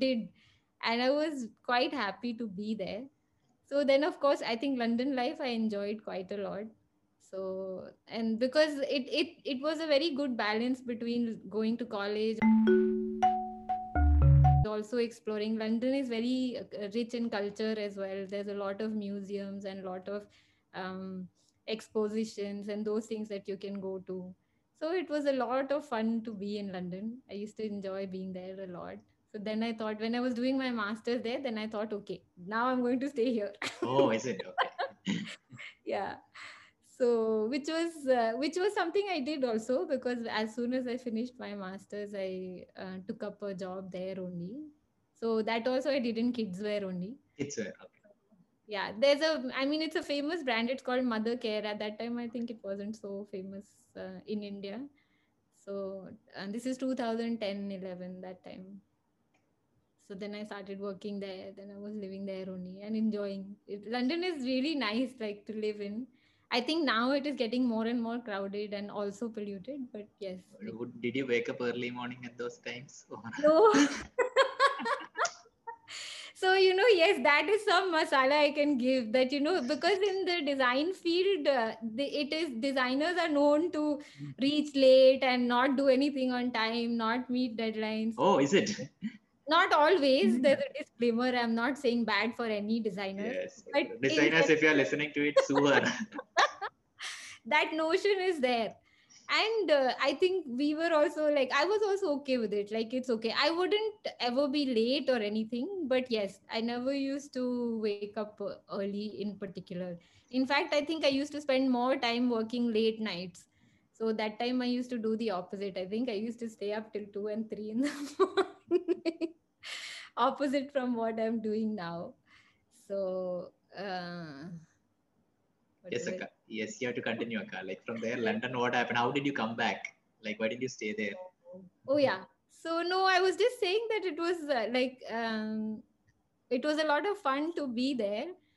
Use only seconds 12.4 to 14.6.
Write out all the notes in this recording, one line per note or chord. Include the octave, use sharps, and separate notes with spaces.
A3
F#4
F#5
F#5
D2
C#3
F#5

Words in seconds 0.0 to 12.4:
did. And i was quite happy to be there. So then of course i think london life i enjoyed quite a lot. So and because it it it was a very good balance between going to college